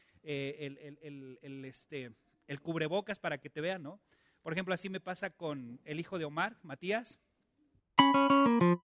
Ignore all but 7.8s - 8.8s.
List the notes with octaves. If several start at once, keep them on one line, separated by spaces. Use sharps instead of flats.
C#4 B5
C#4
C#4
A#3
F3